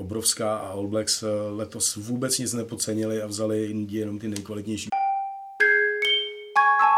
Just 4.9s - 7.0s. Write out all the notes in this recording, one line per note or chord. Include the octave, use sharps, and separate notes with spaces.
G5
G#4 G6 G#6 C7
C#7 G7
G#5 C#6 G#6
G#5 A5 C#6 E6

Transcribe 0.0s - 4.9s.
obrovská a All Blacks eh, letos vůbec nic nepocenili a vzali Indii jenom ty nejkvalitnější